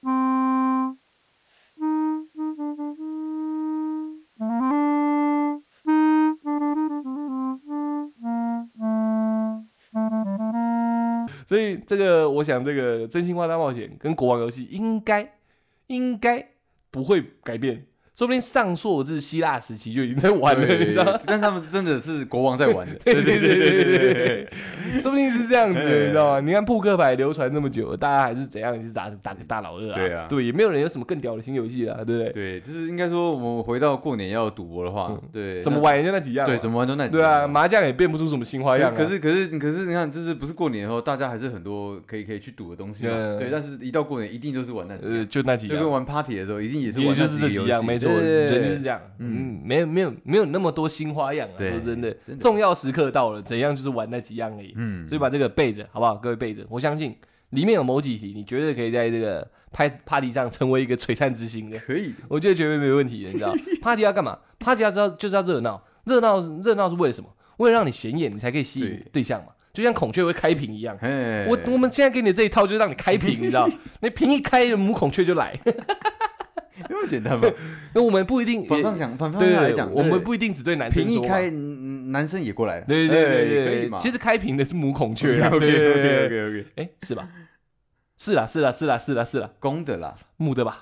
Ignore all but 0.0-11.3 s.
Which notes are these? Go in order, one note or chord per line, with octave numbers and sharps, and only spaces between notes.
C4
D#4
D#4
D4
D4
D#4
A3
A#3
C4
D4
D#4
D4
D4
D#4
D4
C4
D4
C4
D4
A#3
A3
A3
A3
G3
A3
A#3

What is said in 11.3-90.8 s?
所以这个，我想这个真心话大冒险跟国王游戏应该应该不会改变。说不定上溯至希腊时期就已经在玩了，你知道？但他们真的是国王在玩的，对对对对对对，说不定是这样子，你知道吗？你看扑克牌流传那么久，大家还是怎样？是打打个大老二啊？对啊，对，也没有人有什么更屌的新游戏了，对不对？对，就是应该说，我们回到过年要赌博的话，对，怎么玩也就那几样，对，怎么玩都那几样，对啊，麻将也变不出什么新花样。可是可是可是，你看，这是不是过年后大家还是很多可以可以去赌的东西嘛？对，但是一到过年，一定就是玩那几样，就那几样，就跟玩 party 的时候，一定也是玩那几样，没错，对。这样，嗯，没有没有没有那么多新花样啊！说真的，重要时刻到了，怎样就是玩那几样而已。嗯，所以把这个备着，好不好？各位备着，我相信 里面有某几题，你绝对可以在这个拍 party 上成为一个璀璨之星的。可以，我觉得绝对没有问题的。你知道，party 要干嘛？party 要知道就是要热闹，热闹热闹是为了什么？为了让你显眼，你才可以吸引对象嘛。就像孔雀会开屏一样，我我们现在给你这一套，就是让你开屏，你知道？那屏一开，母孔雀就来。那么简单吗？那我们不一定反方向，反方向来讲，我们不一定只对男生说。开，男生也过来。对对对对，其实开屏的是母孔雀。OK OK OK OK， 哎，是吧？是啦是啦是啦是啦是啦，公的啦，母的吧？